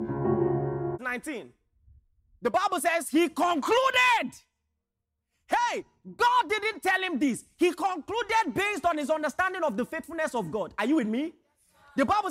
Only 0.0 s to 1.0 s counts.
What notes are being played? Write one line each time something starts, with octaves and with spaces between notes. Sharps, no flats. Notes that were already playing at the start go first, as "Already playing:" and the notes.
Already playing: C#2
C#3
C#2 F#4